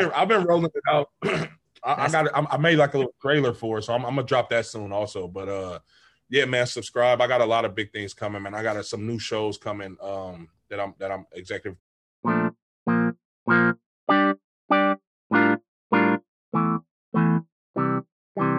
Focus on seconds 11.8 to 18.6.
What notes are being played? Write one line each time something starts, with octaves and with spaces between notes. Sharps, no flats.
A#2 F3 A3 D4
A#2 F3 A#3
A#2 F3 A#3
G3 D4 G4 D5
G3 D4 G4 D5
A2 G3 D4 F4 A#4
A2 G3 D4 F4 A#4
E2 E3 A3
E2 E3 A3
C3 E3 G3
C3 E3 G3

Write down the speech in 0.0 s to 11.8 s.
been I've been rolling it out. I, I, got I made like a little trailer for it, so I'm, I'm, gonna drop that soon also. But uh, yeah, man, subscribe. I got a lot of big things coming, man. I got some new shows coming um that I'm that I'm executive